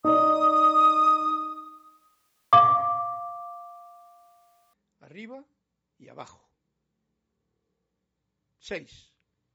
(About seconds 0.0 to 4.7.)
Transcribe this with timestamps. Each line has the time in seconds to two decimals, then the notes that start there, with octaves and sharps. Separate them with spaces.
0.04 D#4 D5 D#6
2.53 F5 D6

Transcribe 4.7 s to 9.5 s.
arriba y abajo. Seis.